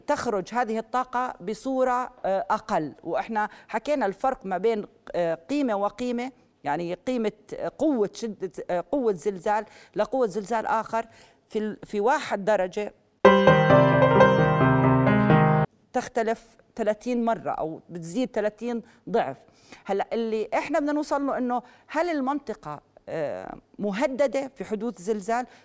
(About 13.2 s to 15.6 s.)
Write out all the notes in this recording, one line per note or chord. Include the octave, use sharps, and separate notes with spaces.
G3 C5
D#3 C5
C3 D5
C3 D5
C5
A#4
G3 C5
D#3
C3
C3
G#3
D#3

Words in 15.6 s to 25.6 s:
تختلف 30 مرة أو بتزيد 30 ضعف. هلأ اللي إحنا بدنا نوصل له إنه هل المنطقة مهددة في حدوث زلزال.